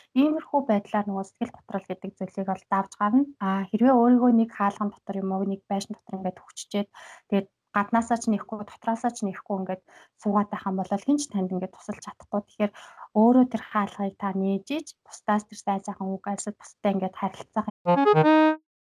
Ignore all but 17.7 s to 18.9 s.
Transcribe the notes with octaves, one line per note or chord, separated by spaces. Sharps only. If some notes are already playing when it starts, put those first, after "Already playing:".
F3
C#4
G#4
D#3
D#4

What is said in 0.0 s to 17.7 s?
Иймэрхүү байдлаар нөгөө сэтгэл готрол гэдэг зүйлийг бол давж гарна. А хэрвээ өөрийгөө нэг хаалган дотор юм уу нэг байшин дотор ингээд хүччээд тэгээд гаднаасаа ч нэхгүй дотроосоо ч нэхгүй ингээд суугаад байх юм бол хинч танд ингээд тусалж чадахгүй. Тэгэхээр өөрөө тэр хаалгыг та нээж иж бусдаас тэр сайн сайхан үг альсад бусдаа ингээд харилцах